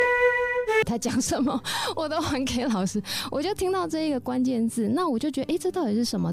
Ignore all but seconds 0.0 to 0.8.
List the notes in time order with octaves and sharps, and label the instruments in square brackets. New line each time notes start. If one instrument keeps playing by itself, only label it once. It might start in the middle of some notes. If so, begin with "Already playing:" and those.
Already playing: [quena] B4
A4